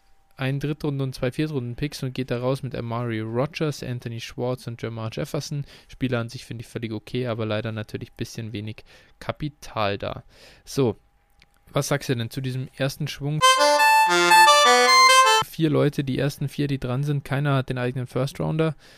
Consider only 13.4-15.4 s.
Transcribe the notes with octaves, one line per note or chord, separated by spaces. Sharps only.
C5
D4
A5
F3
A5
D5
B3
C6
C5
A4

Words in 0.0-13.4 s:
einen Drittrunden- und zwei Viertrunden-Picks und geht da raus mit Amari Rogers, Anthony Schwartz und Jamar Jefferson. Spieler an sich finde ich völlig okay, aber leider natürlich ein bisschen wenig Kapital da. So, was sagst du denn zu diesem ersten Schwung?